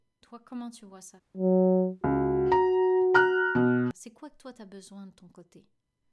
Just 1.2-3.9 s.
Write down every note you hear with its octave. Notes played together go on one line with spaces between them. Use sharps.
F#3
C#2 F#4
A#5
A#5 F6 F#6
B2